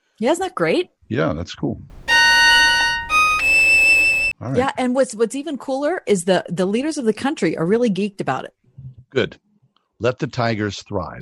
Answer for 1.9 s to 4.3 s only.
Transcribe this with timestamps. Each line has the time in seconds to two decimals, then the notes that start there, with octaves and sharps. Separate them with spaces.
2.09 A#5 F#6
3.11 D#6
3.42 E7